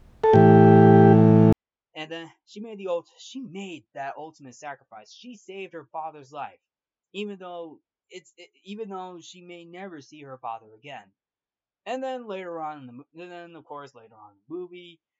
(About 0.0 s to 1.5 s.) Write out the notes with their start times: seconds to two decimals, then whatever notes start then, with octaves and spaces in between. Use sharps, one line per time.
0.24 A4
0.33 A2 E3 G4